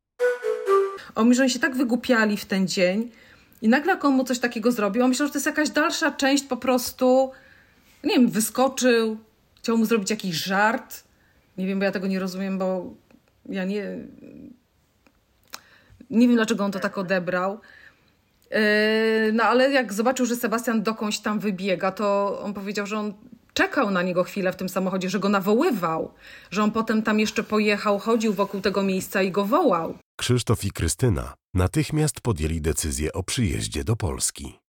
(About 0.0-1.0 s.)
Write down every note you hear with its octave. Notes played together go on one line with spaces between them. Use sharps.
B4
A4
G4